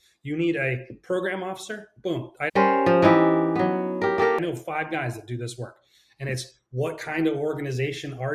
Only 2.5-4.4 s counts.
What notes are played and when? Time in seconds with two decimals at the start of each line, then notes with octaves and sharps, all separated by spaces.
2.55 G3 C#4 A#4 C5
2.86 F3
3.02 E3 D#4 E4 G4
3.56 F#3 B3
4.02 G4 A#4
4.18 A#3 G4 A4 A#4